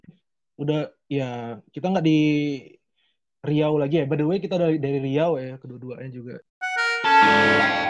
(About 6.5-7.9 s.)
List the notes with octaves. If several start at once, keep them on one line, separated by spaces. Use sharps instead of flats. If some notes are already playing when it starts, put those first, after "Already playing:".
F#5
A#4
C#4 A4
G#2 D3
F5 G5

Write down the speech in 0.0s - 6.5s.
Udah ya kita nggak di Riau lagi ya. By the way, kita dari dari Riau ya, kedua-duanya juga.